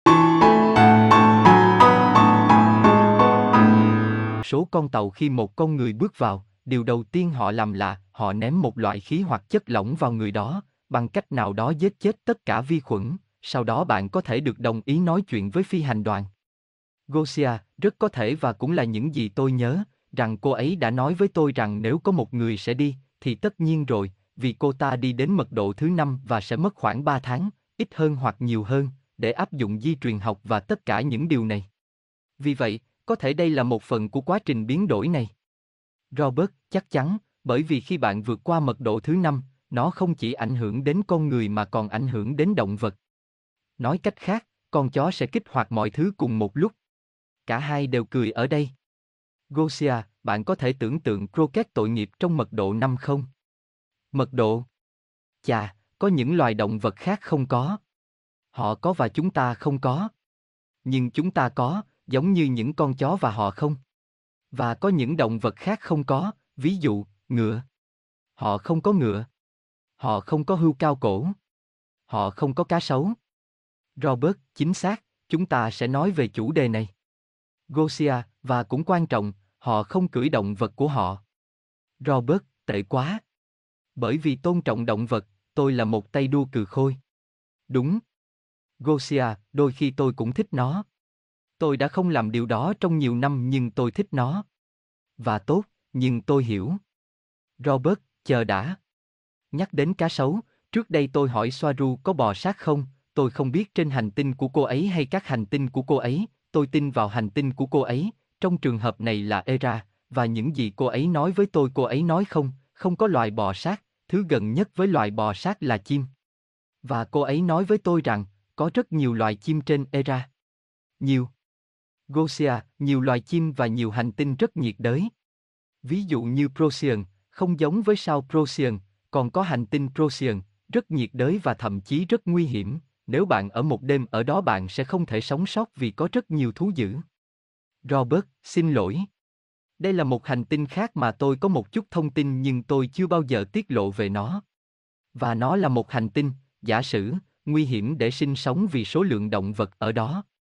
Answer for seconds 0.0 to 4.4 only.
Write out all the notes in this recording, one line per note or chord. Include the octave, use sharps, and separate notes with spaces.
E3 A5 C#6
A3 G#5 B5
A2 F#5 A5
A2 A5 C#6
F#3 G#5 B5
B3 B5 D#6
A2 A5 C#6
A2 G#5 B5
G#3 A5 C#6
B3 A5 C#6
A2 B5 D#6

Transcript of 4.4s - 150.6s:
số con tàu khi một con người bước vào, điều đầu tiên họ làm là họ ném một loại khí hoặc chất lỏng vào người đó, bằng cách nào đó giết chết tất cả vi khuẩn, sau đó bạn có thể được đồng ý nói chuyện với phi hành đoàn. Gosia, rất có thể và cũng là những gì tôi nhớ, rằng cô ấy đã nói với tôi rằng nếu có một người sẽ đi, thì tất nhiên rồi, vì cô ta đi đến mật độ thứ năm và sẽ mất khoảng 3 tháng, ít hơn hoặc nhiều hơn, để áp dụng di truyền học và tất cả những điều này. Vì vậy, có thể đây là một phần của quá trình biến đổi này. Robert, chắc chắn, bởi vì khi bạn vượt qua mật độ thứ năm, nó không chỉ ảnh hưởng đến con người mà còn ảnh hưởng đến động vật. Nói cách khác, con chó sẽ kích hoạt mọi thứ cùng một lúc. Cả hai đều cười ở đây. Gosia, bạn có thể tưởng tượng croquet tội nghiệp trong mật độ năm không? Mật độ? Chà, có những loài động vật khác không có. Họ có và chúng ta không có. Nhưng chúng ta có, giống như những con chó và họ không. Và có những động vật khác không có, ví dụ, ngựa. Họ không có ngựa. Họ không có hươu cao cổ. Họ không có cá sấu. Robert, chính xác, chúng ta sẽ nói về chủ đề này. Gosia, và cũng quan trọng, họ không cưỡi động vật của họ. Robert, tệ quá. Bởi vì tôn trọng động vật, tôi là một tay đua cừ khôi. Đúng. Gosia, đôi khi tôi cũng thích nó. Tôi đã không làm điều đó trong nhiều năm nhưng tôi thích nó. Và tốt, nhưng tôi hiểu. Robert, chờ đã. Nhắc đến cá sấu, trước đây tôi hỏi Soaru có bò sát không, tôi không biết trên hành tinh của cô ấy hay các hành tinh của cô ấy, tôi tin vào hành tinh của cô ấy, trong trường hợp này là Era, và những gì cô ấy nói với tôi cô ấy nói không, không có loài bò sát, thứ gần nhất với loài bò sát là chim. Và cô ấy nói với tôi rằng, có rất nhiều loài chim trên Era. Nhiều. Gosia, nhiều loài chim và nhiều hành tinh rất nhiệt đới. Ví dụ như Procyon, không giống với sao Procyon, còn có hành tinh Procyon, rất nhiệt đới và thậm chí rất nguy hiểm, nếu bạn ở một đêm ở đó bạn sẽ không thể sống sót vì có rất nhiều thú dữ. Robert, xin lỗi. Đây là một hành tinh khác mà tôi có một chút thông tin nhưng tôi chưa bao giờ tiết lộ về nó. Và nó là một hành tinh, giả sử, nguy hiểm để sinh sống vì số lượng động vật ở đó.